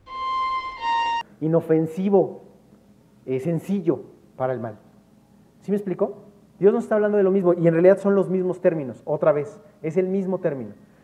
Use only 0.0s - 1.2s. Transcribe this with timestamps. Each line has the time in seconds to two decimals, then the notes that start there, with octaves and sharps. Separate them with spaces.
0.11 C6
0.80 A#5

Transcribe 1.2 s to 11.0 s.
inofensivo, eh, sencillo para el mal. ¿Sí me explico? Dios nos está hablando de lo mismo y en realidad son los mismos términos, otra vez, es el mismo término.